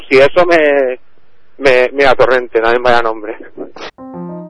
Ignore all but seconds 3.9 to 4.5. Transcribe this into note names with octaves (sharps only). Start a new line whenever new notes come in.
C4
F3
D#4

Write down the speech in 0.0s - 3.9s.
Si eso me, me... Mira, Torrente, también vaya nombre.